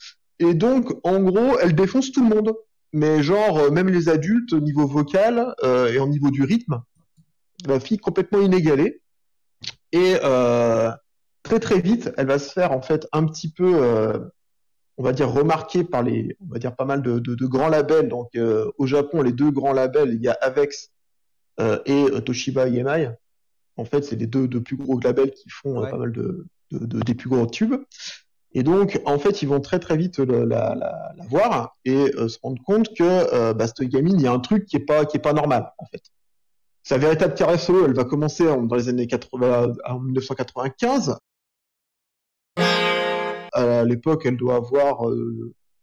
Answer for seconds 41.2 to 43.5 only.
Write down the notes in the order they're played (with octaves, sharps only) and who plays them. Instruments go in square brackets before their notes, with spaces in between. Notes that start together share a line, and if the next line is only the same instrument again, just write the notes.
[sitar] F3 G#3 A#3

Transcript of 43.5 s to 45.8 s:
À l'époque, elle doit avoir euh,